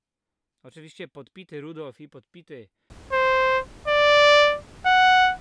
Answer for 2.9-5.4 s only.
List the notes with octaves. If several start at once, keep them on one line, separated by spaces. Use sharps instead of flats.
C5
D5
F#5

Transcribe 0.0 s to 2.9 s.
Oczywiście podpity Rudolf i podpity